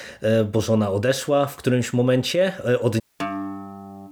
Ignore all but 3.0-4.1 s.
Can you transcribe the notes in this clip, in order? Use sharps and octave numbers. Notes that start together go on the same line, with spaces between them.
G2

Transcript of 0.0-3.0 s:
e, bo żona odeszła w którymś momencie od